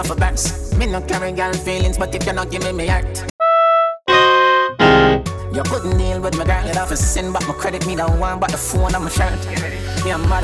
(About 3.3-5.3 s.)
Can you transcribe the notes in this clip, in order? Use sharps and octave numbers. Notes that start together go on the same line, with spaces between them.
E5
F#4 C5 D#5
C2 D#3 G#3 F4